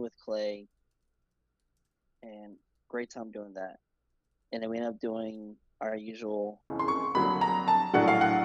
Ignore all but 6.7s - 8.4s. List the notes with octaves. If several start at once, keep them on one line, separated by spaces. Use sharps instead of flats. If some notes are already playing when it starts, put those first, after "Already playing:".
Already playing: F#1 F2 C#3 E3
C6
C#6
F2 D3 F#3 A#3 B5
A#5
A5
A#1 A2 F#3 A3 D4 F#5
F5
F#5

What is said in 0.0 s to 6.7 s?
with Clay and great time doing that. And then we ended up doing our usual